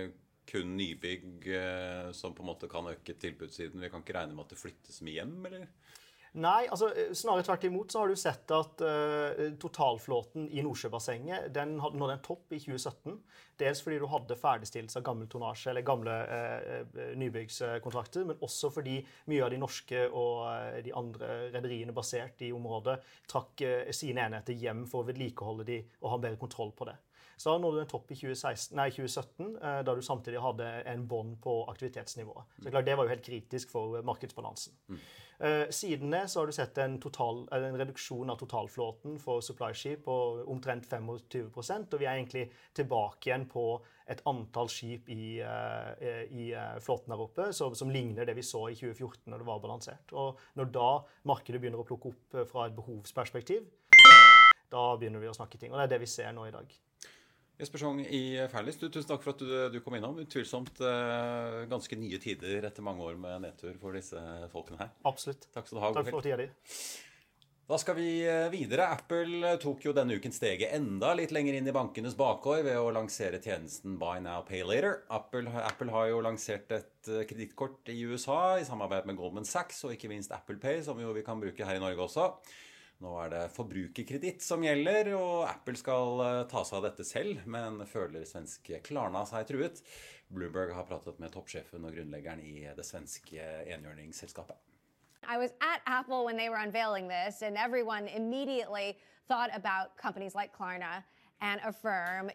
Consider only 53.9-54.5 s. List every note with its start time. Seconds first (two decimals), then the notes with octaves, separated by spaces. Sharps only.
53.93 C7
53.99 G7
54.05 E6
54.11 B6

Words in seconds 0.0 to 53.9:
kun nybygg eh, som på en måte kan øke tilbudssiden? Vi kan ikke regne med at det flyttes med hjem, eller? Nei, altså eh, snarere tvert imot så har du sett at uh, totalflåten i Nordsjøbassenget den nådde en topp i 2017. Dels fordi du hadde ferdigstillelse av gammel tonnasje eller gamle uh, nybyggskontrakter, men også fordi mye av de norske og uh, de andre rederiene basert i området trakk sine enheter hjem for å vedlikeholde de og ha bedre kontroll på det. Så nådde du en topp i 2016, nei, 2017, eh, da du samtidig hadde en bånd på aktivitetsnivået. Så klart, Det var jo helt kritisk for markedsbalansen. Mm. Siden det så har du sett en, total, en reduksjon av totalflåten for supply-skip på omtrent 25% og vi er egentlig tilbake igjen på et antall skip i, eh, i flåten der oppe som, som, ligner det vi så i 2014 når det var balansert. Og Når da markedet begynner å plukke opp fra et behovsperspektiv,